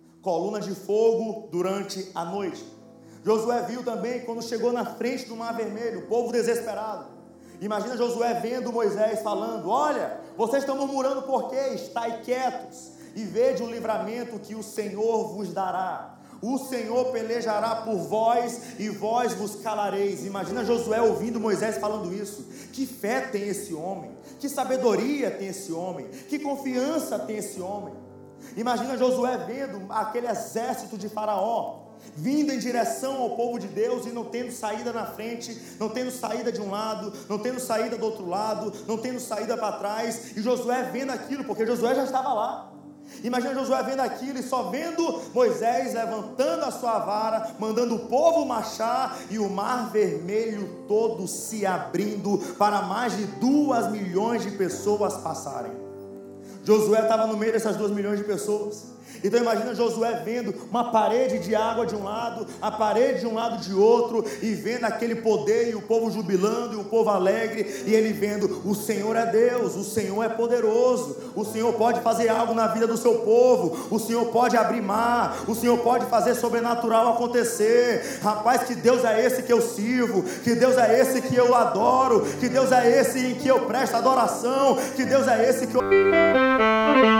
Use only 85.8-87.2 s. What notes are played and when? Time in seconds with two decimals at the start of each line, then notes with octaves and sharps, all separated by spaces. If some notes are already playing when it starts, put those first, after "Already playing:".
Already playing: G2 G3
85.90 G4
86.05 G4
86.12 E4
86.34 C4
86.58 A3
86.85 D4
86.93 C4
87.02 A3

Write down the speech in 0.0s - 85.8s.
coluna de fogo durante a noite. Josué viu também quando chegou na frente do Mar Vermelho, o povo desesperado. Imagina Josué vendo Moisés falando: Olha, vocês estão murmurando por quê? Estai quietos e vede o livramento que o Senhor vos dará. O Senhor pelejará por vós e vós vos calareis. Imagina Josué ouvindo Moisés falando isso. Que fé tem esse homem? Que sabedoria tem esse homem? Que confiança tem esse homem? Imagina Josué vendo aquele exército de Faraó vindo em direção ao povo de Deus e não tendo saída na frente, não tendo saída de um lado, não tendo saída do outro lado, não tendo saída para trás, e Josué vendo aquilo, porque Josué já estava lá. Imagina Josué vendo aquilo e só vendo Moisés levantando a sua vara, mandando o povo marchar e o mar vermelho todo se abrindo para mais de duas milhões de pessoas passarem. Josué estava no meio dessas duas milhões de pessoas. Então imagina Josué vendo uma parede de água de um lado, a parede de um lado de outro, e vendo aquele poder e o povo jubilando e o povo alegre, e ele vendo: o Senhor é Deus, o Senhor é poderoso, o Senhor pode fazer algo na vida do seu povo, o Senhor pode abrir mar, o Senhor pode fazer sobrenatural acontecer. Rapaz, que Deus é esse que eu sirvo, que Deus é esse que eu adoro, que Deus é esse em que eu presto adoração, que Deus é esse que eu